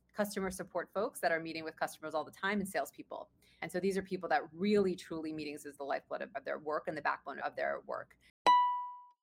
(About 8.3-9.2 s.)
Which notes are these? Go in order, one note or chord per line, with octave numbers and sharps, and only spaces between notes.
B5